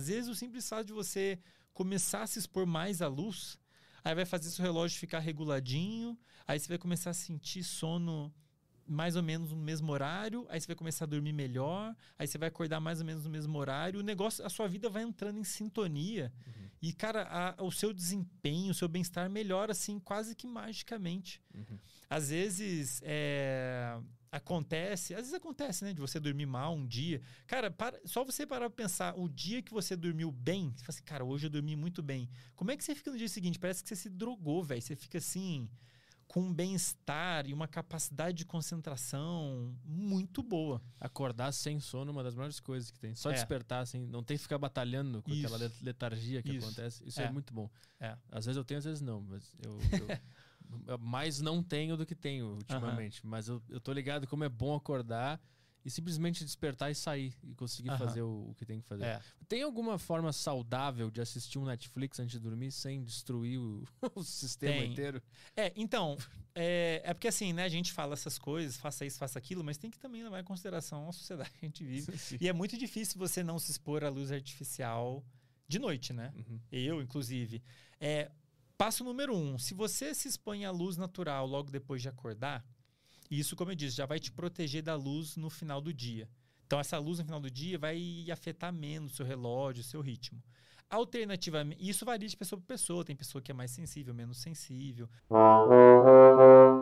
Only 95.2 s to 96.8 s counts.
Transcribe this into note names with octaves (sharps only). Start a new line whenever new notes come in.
A2
B2
C3
C3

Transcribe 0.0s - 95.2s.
Às vezes o simples fato de você começar a se expor mais à luz, aí vai fazer seu relógio ficar reguladinho, aí você vai começar a sentir sono mais ou menos no mesmo horário, aí você vai começar a dormir melhor, aí você vai acordar mais ou menos no mesmo horário, o negócio, a sua vida vai entrando em sintonia. Uhum. E, cara, a, o seu desempenho, o seu bem-estar melhora, assim, quase que magicamente. Uhum. Às vezes, é, acontece, às vezes acontece, né, de você dormir mal um dia. Cara, para, só você parar pra pensar, o dia que você dormiu bem, você fala assim, cara, hoje eu dormi muito bem. Como é que você fica no dia seguinte? Parece que você se drogou, velho. Você fica assim com um bem-estar e uma capacidade de concentração muito boa. Acordar sem sono é uma das melhores coisas que tem. Só é. despertar, assim, não tem que ficar batalhando com Isso. aquela letargia que Isso. acontece. Isso é. é. muito bom. É. Às vezes eu tenho, às vezes não, mas eu, eu mais não tenho do que tenho ultimamente. Uh -huh. Mas eu, eu tô ligado como é bom acordar e simplesmente despertar e sair e conseguir uhum. fazer o, o, que tem que fazer. É. Tem alguma forma saudável de assistir um Netflix antes de dormir sem destruir o, o sistema tem. inteiro? É, então, é, é, porque assim, né, a gente fala essas coisas, faça isso, faça aquilo, mas tem que também levar em consideração a sociedade que a gente vive. Sim. E é muito difícil você não se expor à luz artificial de noite, né? Uhum. Eu, inclusive. É, passo número um: se você se expõe à luz natural logo depois de acordar, e isso, como eu disse, já vai te proteger da luz no final do dia. Então, essa luz no final do dia vai afetar menos o seu relógio, o seu ritmo. Alternativamente, isso varia de pessoa para pessoa. Tem pessoa que é mais sensível, menos sensível.